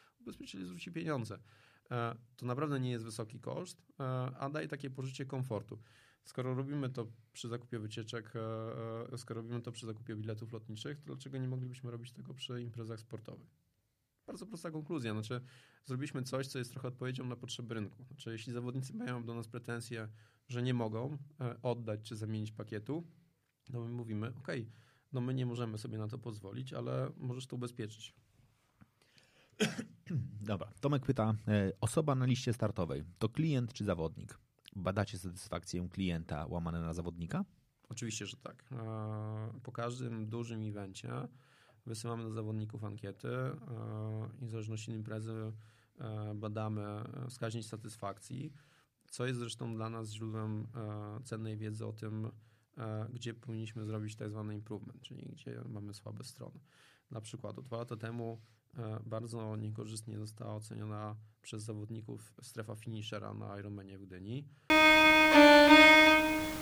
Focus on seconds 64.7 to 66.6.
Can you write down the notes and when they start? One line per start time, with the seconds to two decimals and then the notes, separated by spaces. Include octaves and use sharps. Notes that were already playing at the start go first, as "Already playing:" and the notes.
Already playing: D#4
65.32 D4
65.69 D#4